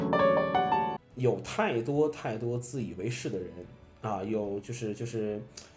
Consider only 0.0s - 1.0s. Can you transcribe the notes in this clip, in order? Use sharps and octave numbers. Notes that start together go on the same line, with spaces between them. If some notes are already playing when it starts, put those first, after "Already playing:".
Already playing: E1 D2 D3 F#3 C#4
D5
C#5
D5
F#5
A5